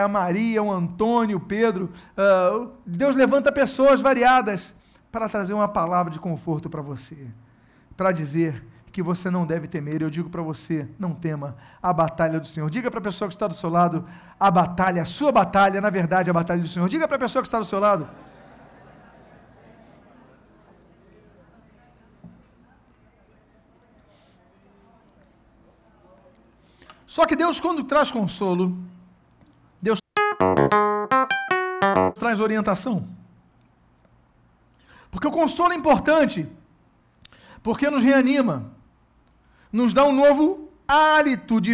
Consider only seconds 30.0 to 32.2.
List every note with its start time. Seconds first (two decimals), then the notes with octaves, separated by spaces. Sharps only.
30.17 G#4
30.40 F#2
30.57 C#2
30.72 G#3
31.11 C4
31.31 G5
31.51 F#4
31.82 G3
31.96 F#2